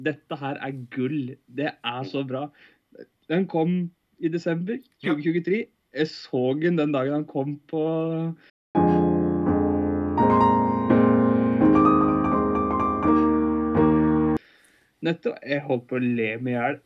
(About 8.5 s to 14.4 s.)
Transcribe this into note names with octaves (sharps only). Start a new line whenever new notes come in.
F2 D3 F3 G#3 G#5
F2 D3 F3 G#3
A#2 G#3 C4 A#5
C6
A#5
A#2 G#3 C4
D#2 D#3 G#3 C4
D6
D#6
D#6
D6
D6
D#2 D#3 G#3 C4 C6
D6
C6
D6
D#2 D#3 A#3 D6
D#2 D#3 A#3